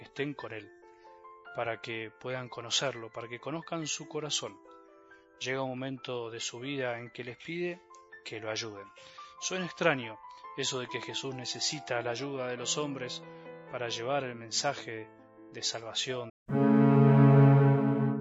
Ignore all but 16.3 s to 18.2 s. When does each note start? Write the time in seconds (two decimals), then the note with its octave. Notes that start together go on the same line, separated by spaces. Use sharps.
16.50 C#3 A3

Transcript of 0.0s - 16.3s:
estén con él para que puedan conocerlo, para que conozcan su corazón. Llega un momento de su vida en que les pide que lo ayuden. Suena extraño eso de que Jesús necesita la ayuda de los hombres para llevar el mensaje de salvación,